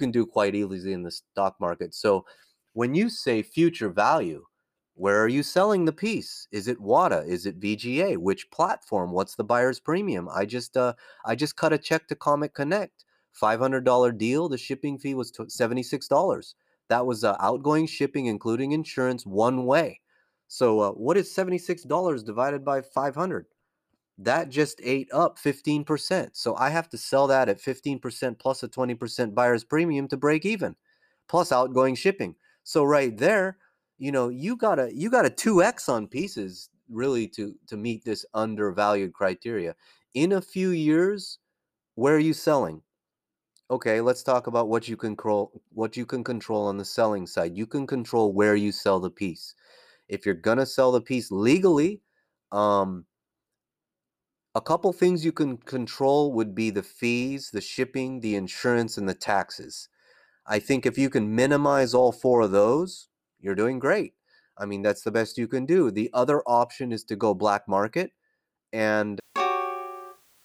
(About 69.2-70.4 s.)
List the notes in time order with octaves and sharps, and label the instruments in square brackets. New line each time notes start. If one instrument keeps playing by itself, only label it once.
[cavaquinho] F#4 G4 C#5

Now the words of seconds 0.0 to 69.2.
can do quite easily in the stock market. So when you say future value, where are you selling the piece? Is it WATA? Is it VGA? Which platform? What's the buyer's premium? I just uh, I just cut a check to Comic Connect. $500 deal. The shipping fee was $76 that was uh, outgoing shipping, including insurance, one way. So uh, what is $76 divided by 500? That just ate up 15%. So I have to sell that at 15% plus a 20% buyer's premium to break even, plus outgoing shipping. So right there, you know, you got a you got a 2x on pieces really to to meet this undervalued criteria. In a few years, where are you selling? Okay, let's talk about what you control what you can control on the selling side. You can control where you sell the piece. If you're going to sell the piece legally, um a couple things you can control would be the fees, the shipping, the insurance and the taxes. I think if you can minimize all four of those, you're doing great. I mean, that's the best you can do. The other option is to go black market and